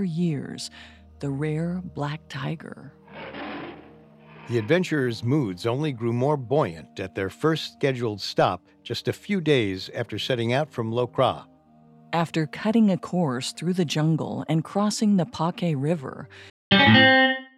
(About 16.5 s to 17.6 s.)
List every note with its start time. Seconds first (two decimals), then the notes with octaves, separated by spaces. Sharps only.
16.72 G3
16.79 C#4
16.87 A2
16.94 C4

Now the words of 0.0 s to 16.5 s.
years the rare black tiger. The adventurers' moods only grew more buoyant at their first scheduled stop just a few days after setting out from Lokra. After cutting a course through the jungle and crossing the Pake River,